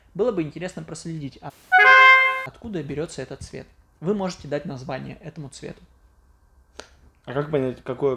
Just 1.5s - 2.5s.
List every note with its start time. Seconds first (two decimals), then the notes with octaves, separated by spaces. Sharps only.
1.73 F#5
1.79 G#4
1.85 C5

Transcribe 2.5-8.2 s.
откуда берется этот цвет. Вы можете дать название этому цвету. А как понять, какое